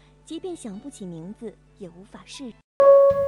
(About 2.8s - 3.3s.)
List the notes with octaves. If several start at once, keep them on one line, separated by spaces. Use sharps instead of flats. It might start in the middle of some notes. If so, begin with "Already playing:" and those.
Already playing: C#5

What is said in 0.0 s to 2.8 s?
即便想不起名字也无法释？